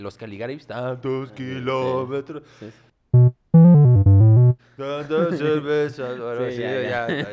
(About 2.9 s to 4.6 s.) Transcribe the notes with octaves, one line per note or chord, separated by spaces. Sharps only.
B2
E3
F3
D3
B2
G2
G2
A2
B2